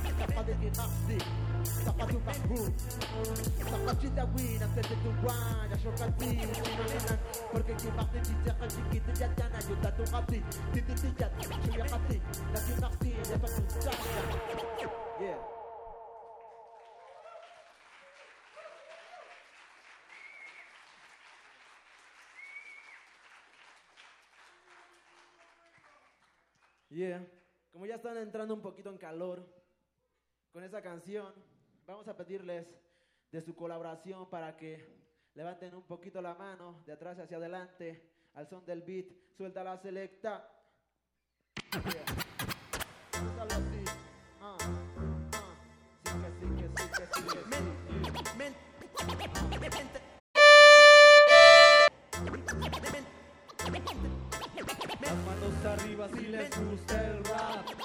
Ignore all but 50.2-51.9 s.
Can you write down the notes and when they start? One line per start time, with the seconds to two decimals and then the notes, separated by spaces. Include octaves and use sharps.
50.37 D5
51.28 D5 E5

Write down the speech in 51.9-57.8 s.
Las manos arriba si les gusta el rap.